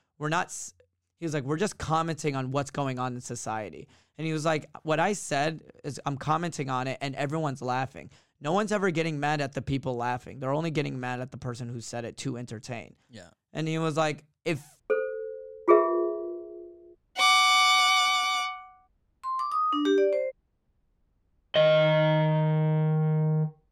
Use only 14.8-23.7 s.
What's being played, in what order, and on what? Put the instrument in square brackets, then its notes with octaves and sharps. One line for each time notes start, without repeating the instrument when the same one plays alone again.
[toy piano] A4 C5
F4 G4 G#4 A#4 B4 E5
[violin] F#5 D6
[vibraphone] C6
D6
D#6
D4
G4
D5
C5
[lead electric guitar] D#3 D#5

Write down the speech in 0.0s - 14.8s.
we're not he was like we're just commenting on what's going on in society. And he was like what i said is i'm commenting on it and everyone's laughing. No one's ever getting mad at the people laughing. They're only getting mad at the person who said it to entertain. Yeah. and he was like if